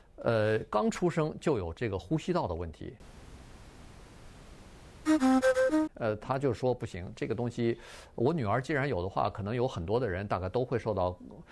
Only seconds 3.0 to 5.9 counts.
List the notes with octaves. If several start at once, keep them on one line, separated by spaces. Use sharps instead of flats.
D#4
C4
C5
C5
D#4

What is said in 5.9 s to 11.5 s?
呃，他就说不行，这个东西，我女儿既然有的话，可能有很多的人大概都会受到